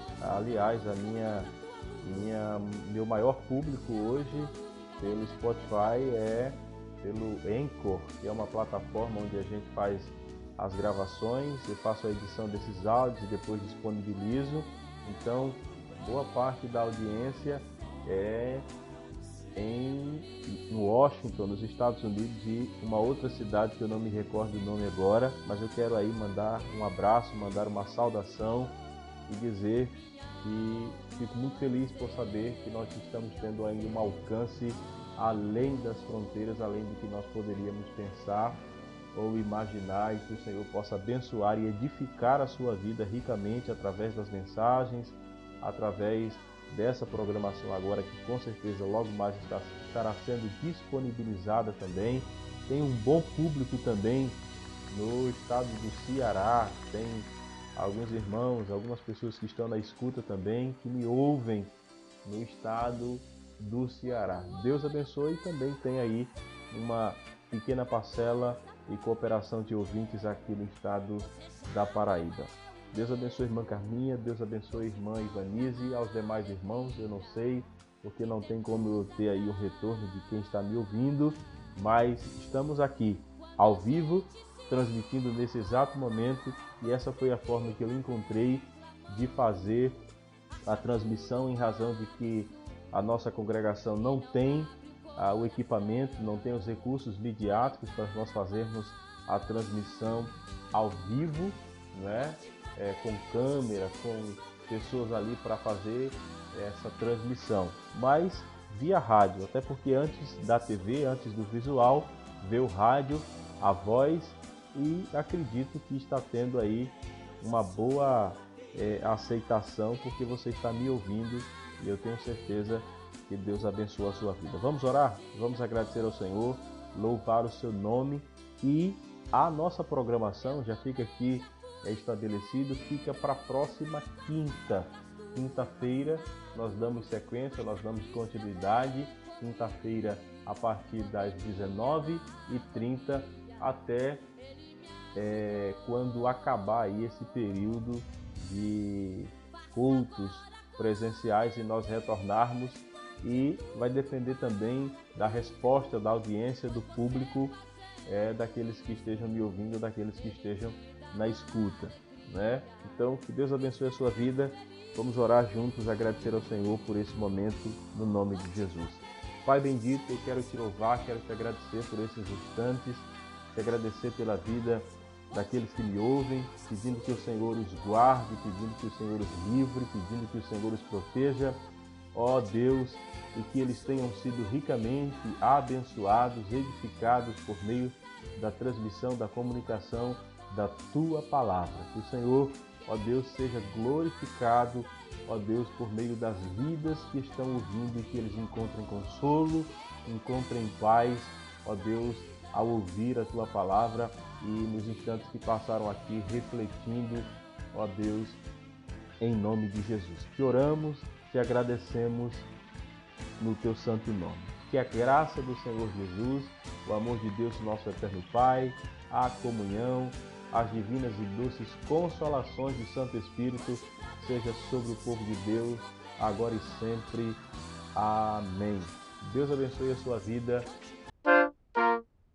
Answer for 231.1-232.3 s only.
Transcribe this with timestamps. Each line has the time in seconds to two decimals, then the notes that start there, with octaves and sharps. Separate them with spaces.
231.25 D4 F4 C5
231.76 A#3 F4 A#4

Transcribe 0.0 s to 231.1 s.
Aliás, a minha, minha, meu maior público hoje pelo Spotify é pelo Anchor, que é uma plataforma onde a gente faz as gravações, eu faço a edição desses áudios e depois disponibilizo. Então, boa parte da audiência é em Washington, nos Estados Unidos, e uma outra cidade que eu não me recordo o nome agora, mas eu quero aí mandar um abraço, mandar uma saudação e dizer que fico muito feliz por saber que nós estamos tendo ainda um alcance além das fronteiras, além do que nós poderíamos pensar ou imaginar, e que o Senhor possa abençoar e edificar a sua vida ricamente através das mensagens, através dessa programação agora, que com certeza logo mais estará sendo disponibilizada também. Tem um bom público também no estado do Ceará, tem alguns irmãos, algumas pessoas que estão na escuta também, que me ouvem no estado do Ceará. Deus abençoe e também tem aí uma pequena parcela e cooperação de ouvintes aqui no estado da Paraíba. Deus abençoe a irmã Carminha, Deus abençoe a irmã Ivanise aos demais irmãos. Eu não sei, porque não tem como eu ter aí o retorno de quem está me ouvindo, mas estamos aqui ao vivo, transmitindo nesse exato momento e essa foi a forma que eu encontrei de fazer a transmissão em razão de que a nossa congregação não tem ah, o equipamento, não tem os recursos midiáticos para nós fazermos a transmissão ao vivo, né? É, com câmera, com pessoas ali para fazer essa transmissão, mas via rádio, até porque antes da TV, antes do visual, veio o rádio, a voz e acredito que está tendo aí uma boa é, aceitação porque você está me ouvindo e eu tenho certeza que Deus abençoe a sua vida. Vamos orar? Vamos agradecer ao Senhor, louvar o seu nome e a nossa programação já fica aqui é estabelecido, fica para a próxima quinta. Quinta-feira nós damos sequência, nós damos continuidade. Quinta-feira a partir das 19h30 até é, quando acabar aí esse período de cultos presenciais e nós retornarmos e vai depender também da resposta da audiência do público é, daqueles que estejam me ouvindo, daqueles que estejam na escuta, né? Então que Deus abençoe a sua vida. Vamos orar juntos, agradecer ao Senhor por esse momento no nome de Jesus. Pai bendito, eu quero te louvar, quero te agradecer por esses instantes, te agradecer pela vida daqueles que me ouvem, pedindo que o Senhor os guarde, pedindo que o Senhor os livre, pedindo que o Senhor os proteja ó Deus, e que eles tenham sido ricamente abençoados, edificados por meio da transmissão, da comunicação da tua palavra. Que o Senhor, ó Deus, seja glorificado, ó Deus, por meio das vidas que estão ouvindo e que eles encontrem consolo, encontrem paz, ó Deus, ao ouvir a tua palavra e nos instantes que passaram aqui refletindo, ó Deus, em nome de Jesus. Te oramos, te agradecemos no teu santo nome. Que a graça do Senhor Jesus, o amor de Deus, nosso eterno Pai, a comunhão, as divinas e doces consolações do Santo Espírito seja sobre o povo de Deus, agora e sempre. Amém. Deus abençoe a sua vida,